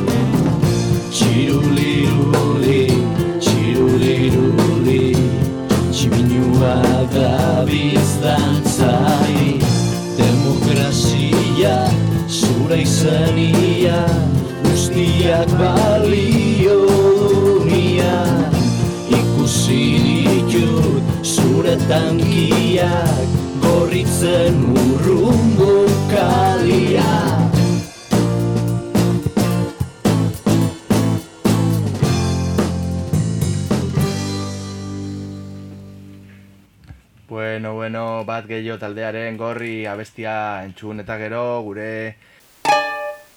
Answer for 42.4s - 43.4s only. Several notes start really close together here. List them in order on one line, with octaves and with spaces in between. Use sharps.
A5 G#5 D5